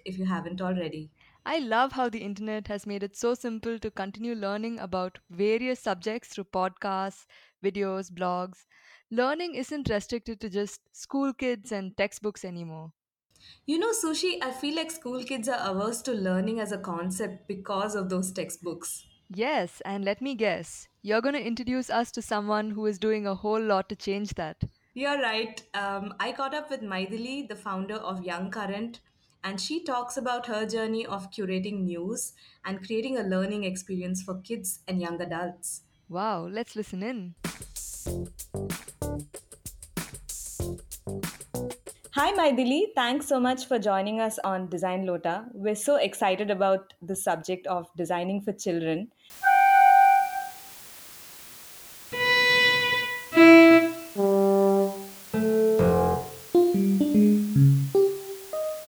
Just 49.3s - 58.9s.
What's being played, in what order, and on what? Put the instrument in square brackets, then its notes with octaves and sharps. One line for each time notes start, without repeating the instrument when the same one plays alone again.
[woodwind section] F#5 G5
[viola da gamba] B4
E4
[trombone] G3
[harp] A3
F1
[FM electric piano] F4
G3
D4
G#3
C#3
G4
D#5